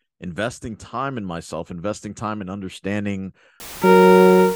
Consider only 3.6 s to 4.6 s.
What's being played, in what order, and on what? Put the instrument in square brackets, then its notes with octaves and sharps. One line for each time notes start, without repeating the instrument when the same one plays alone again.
[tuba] F#3 [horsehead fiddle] A#4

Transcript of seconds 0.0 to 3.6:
investing time in myself, investing time in understanding